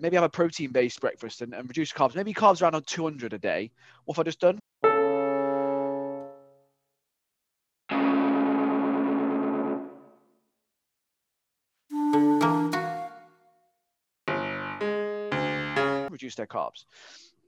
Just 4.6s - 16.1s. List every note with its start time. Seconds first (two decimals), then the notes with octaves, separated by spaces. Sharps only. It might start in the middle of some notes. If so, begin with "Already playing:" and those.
4.84 C#3 A4
7.91 D2 C#3
11.91 D4
12.13 D3
12.41 E3 A#3
12.73 F#4 F5
14.28 G1
14.81 G#3
15.32 D2
15.76 C#3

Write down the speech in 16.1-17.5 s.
Reduce their carbs.